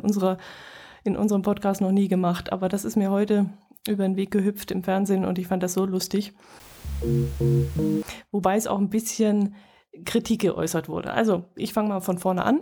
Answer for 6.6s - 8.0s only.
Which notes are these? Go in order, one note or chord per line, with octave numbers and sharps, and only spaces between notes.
C#2
C#3 A#3 F4 A#4
C#2
C#3 A#3 F4 A#4
D#2
D#3 G#3 D#4 A#4